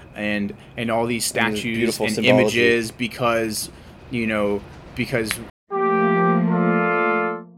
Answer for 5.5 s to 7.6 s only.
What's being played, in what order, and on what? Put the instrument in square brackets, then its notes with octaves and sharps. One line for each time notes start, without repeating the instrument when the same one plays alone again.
[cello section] F3 A3 A#3 [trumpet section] G4
[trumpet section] F4 A4 D5